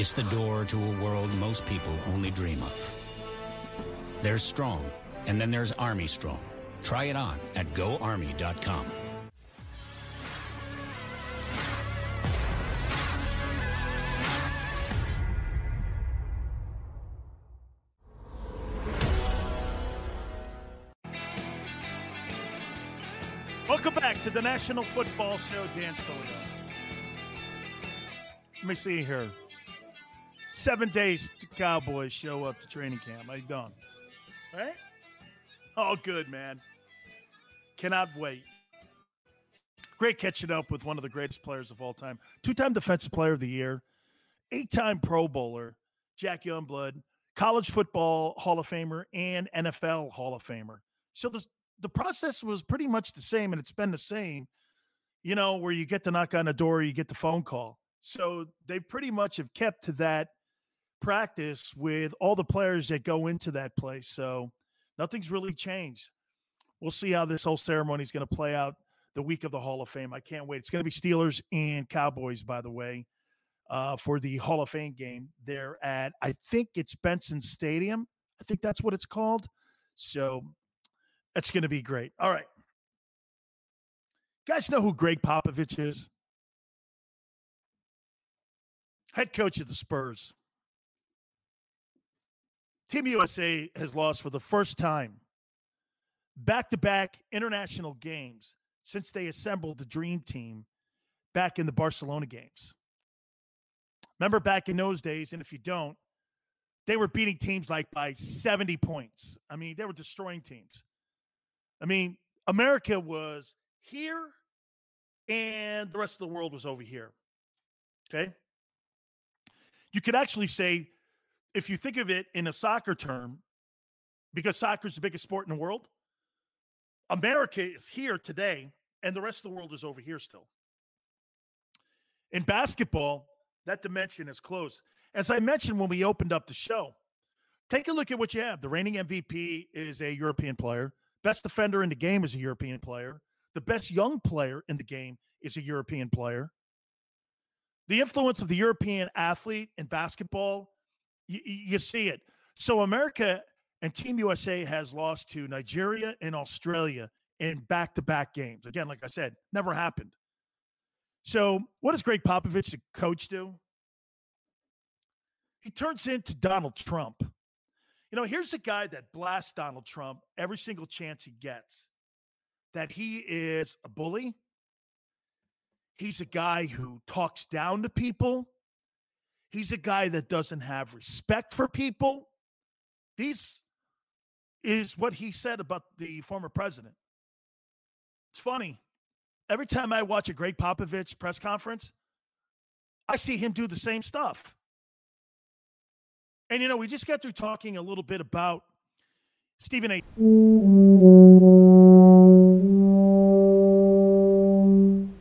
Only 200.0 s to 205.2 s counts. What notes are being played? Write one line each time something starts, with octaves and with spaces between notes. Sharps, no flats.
A3
G3
F#3
F#3
G3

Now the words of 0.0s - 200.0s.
It's the door to a world most people only dream of. There's Strong, and then there's Army Strong. Try it on at goarmy.com. Welcome back to the National Football Show, Dan Sileo. Let me see here. Seven days to Cowboys show up to training camp. How you doing? Right? All good, man. Cannot wait. Great catching up with one of the greatest players of all time. Two-time Defensive Player of the Year, eight-time Pro Bowler, Jack Youngblood, College Football Hall of Famer, and NFL Hall of Famer. So the the process was pretty much the same, and it's been the same. You know, where you get to knock on a door, you get the phone call. So they pretty much have kept to that practice with all the players that go into that place. So nothing's really changed. We'll see how this whole ceremony is going to play out the week of the Hall of Fame. I can't wait. It's going to be Steelers and Cowboys, by the way, uh, for the Hall of Fame game. They're at, I think it's Benson Stadium. I think that's what it's called. So that's going to be great. All right. You guys know who Gregg Popovich is? Head coach of the Spurs. Team USA has lost for the first time back to back international games since they assembled the dream team back in the Barcelona games. Remember back in those days, and if you don't, they were beating teams like by 70 points. I mean, they were destroying teams. I mean, America was here and the rest of the world was over here. Okay. You could actually say, if you think of it in a soccer term, because soccer is the biggest sport in the world, America is here today, and the rest of the world is over here still. In basketball, that dimension is closed. As I mentioned when we opened up the show, take a look at what you have. The reigning MVP is a European player. Best defender in the game is a European player. The best young player in the game is a European player. The influence of the European athlete in basketball, you, you see it. So America and Team USA has lost to Nigeria and Australia in back to back games. Again, like I said, never happened. So, what does Gregg Popovich, the coach, do? He turns into Donald Trump. You know, here's a guy that blasts Donald Trump every single chance he gets that he is a bully. He's a guy who talks down to people. He's a guy that doesn't have respect for people. This is what he said about the former president. It's funny. Every time I watch a Gregg Popovich press conference, I see him do the same stuff. And you know, we just got through talking a little bit about Stephen A.